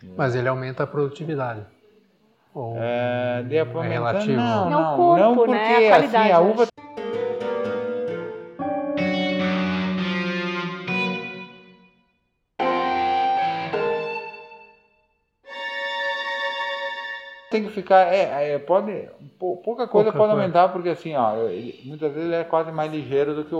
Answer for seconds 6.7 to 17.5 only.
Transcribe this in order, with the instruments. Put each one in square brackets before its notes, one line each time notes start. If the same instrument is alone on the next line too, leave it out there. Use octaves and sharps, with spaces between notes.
[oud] D4
G#3 A#3 C#4
F#3 B3 A#4
G3 A#3 B3
A#3 B3 D#4
F3 A4
[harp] C#4 D4 G5
[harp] F#3 C#5 [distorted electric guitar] F#4
[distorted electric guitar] F#2 [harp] D6 D#6 F#6
[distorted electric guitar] F3
[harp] F#3 A#3 [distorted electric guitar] B4
[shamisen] F3 C4 [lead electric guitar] A#4 F#5 [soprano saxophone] G5
[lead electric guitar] E3 C#5
[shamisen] G#3 A#4 [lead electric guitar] A5
[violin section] C#5 A#5 A6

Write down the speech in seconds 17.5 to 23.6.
tem que ficar. É, é, pode. pou- Pouca coisa Pouca pode coisa. aumentar, porque assim, ó, ele- muitas vezes ele é quase mais ligeiro do que o